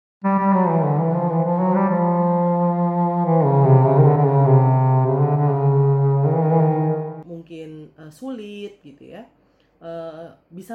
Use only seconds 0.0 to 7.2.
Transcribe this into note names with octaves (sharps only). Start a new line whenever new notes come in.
G3
G3
F#3
E3
D3
E3
F3
E3
F3
F#3
G3
F3
E3
C#3
C3
C#3
D#3
D3
D3
C#3
C3
C#3
D3
D3
C#3
D#3
E3
D#3
E3
D#3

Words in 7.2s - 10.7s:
mungkin eh, sulit gitu ya, eh, bisa